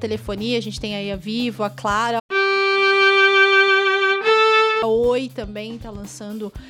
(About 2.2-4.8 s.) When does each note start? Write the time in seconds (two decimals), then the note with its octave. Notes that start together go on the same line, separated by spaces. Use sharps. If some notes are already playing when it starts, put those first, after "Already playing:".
2.32 G4
4.23 A4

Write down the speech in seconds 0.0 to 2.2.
telefonia. A gente tem aí a Vivo, a Clara,